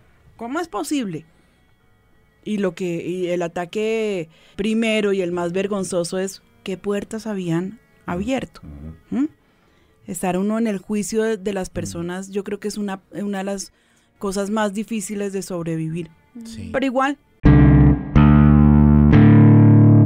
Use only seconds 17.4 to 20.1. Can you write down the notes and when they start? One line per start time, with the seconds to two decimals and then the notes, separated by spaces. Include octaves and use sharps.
17.45 C2 D3
18.16 D2
19.13 A2 D3